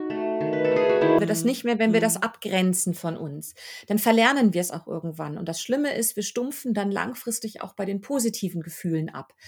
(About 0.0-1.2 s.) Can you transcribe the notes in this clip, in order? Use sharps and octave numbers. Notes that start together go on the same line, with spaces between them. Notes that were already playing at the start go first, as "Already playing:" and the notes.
Already playing: D#4 F#4
A3
D#3
B4
A4
A3 G#4
F#4
D#3 E4